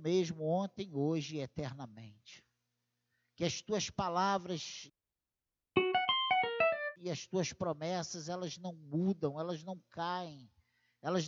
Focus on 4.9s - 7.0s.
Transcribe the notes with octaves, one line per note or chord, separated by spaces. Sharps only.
F#4
F#5
C6
F#5
A#4
E5
D5